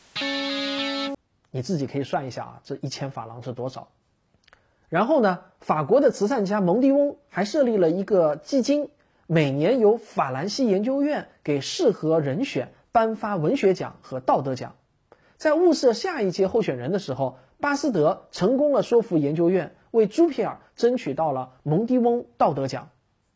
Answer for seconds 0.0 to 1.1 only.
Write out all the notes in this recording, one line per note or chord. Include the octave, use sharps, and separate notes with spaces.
G#3
A3 C#4
G#3
A3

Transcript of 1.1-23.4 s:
你自己可以算一下啊，这一千法郎是多少？然后呢，法国的慈善家蒙迪翁还设立了一个基金，每年由法兰西研究院给适合人选颁发文学奖和道德奖。在物色下一届候选人的时候，巴斯德成功了说服研究院为朱皮尔争取到了蒙迪翁道德奖。